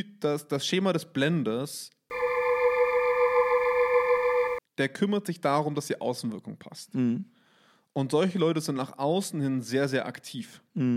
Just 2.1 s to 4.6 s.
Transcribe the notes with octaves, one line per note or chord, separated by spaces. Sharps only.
B4 A5 C6 D6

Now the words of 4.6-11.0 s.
der kümmert sich darum, dass die Außenwirkung passt. Mhm. Und solche Leute sind nach außen hin sehr, sehr aktiv.